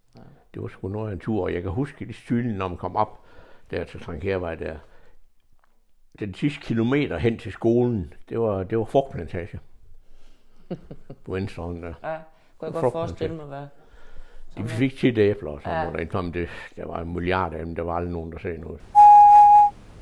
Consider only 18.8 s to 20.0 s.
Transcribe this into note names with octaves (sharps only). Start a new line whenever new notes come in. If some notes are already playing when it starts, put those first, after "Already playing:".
G#5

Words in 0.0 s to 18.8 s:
det var sgu noget af en tur. Og jeg kan huske de stylen, når man kom op der til Trankærvej der. Den sidste kilometer hen til skolen, det var, det var frugtplantage. på venstre der. Ja, kunne jeg godt forestille til. mig, hvad. De fik tit æbler og sådan Ja. noget. Kom det, der var en milliard af dem, der var aldrig nogen, der sagde noget